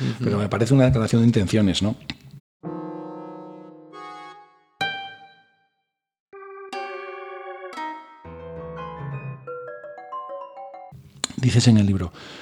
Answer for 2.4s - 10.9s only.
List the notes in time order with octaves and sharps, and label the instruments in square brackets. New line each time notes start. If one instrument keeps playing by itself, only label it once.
[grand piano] D#3 F3 B3 [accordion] F#3
[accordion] F#4 G#4 C#6
[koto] G5
[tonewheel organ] G4
[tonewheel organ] F#4 C#5 [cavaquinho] G4
[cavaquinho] D#4 E5
[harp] E2 C4 C#7
C5
D2 C#6
C5 G#5 B5 C6 F6 F#6
E1 C#3 C#4 A6
A1 C3 G3 D#6 D#7
[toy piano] B4
D5
D5
F#5
C6
C#5
B5
G5
F#5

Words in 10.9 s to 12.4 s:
Dices en el libro,